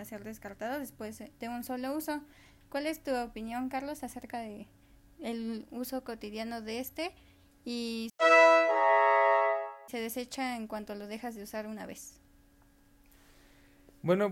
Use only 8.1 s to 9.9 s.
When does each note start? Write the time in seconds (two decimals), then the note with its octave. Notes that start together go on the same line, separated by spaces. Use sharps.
8.20 E4 B4 E5
8.68 G#4 C#5 E5 A#5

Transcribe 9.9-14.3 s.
se desecha en cuanto lo dejas de usar una vez? Bueno,